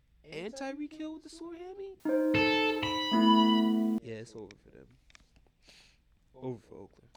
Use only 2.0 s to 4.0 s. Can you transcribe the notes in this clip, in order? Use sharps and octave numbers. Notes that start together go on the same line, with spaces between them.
D#4 C5
A4
B5
A3 B3 E4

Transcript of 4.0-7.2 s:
Yeah, it's over for them. Over for Oakland.